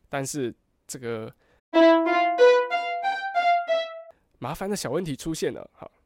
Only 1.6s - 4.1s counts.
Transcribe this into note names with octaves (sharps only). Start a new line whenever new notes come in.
E4
F4
B4
F5
G5
F5
E5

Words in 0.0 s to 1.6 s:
但是这个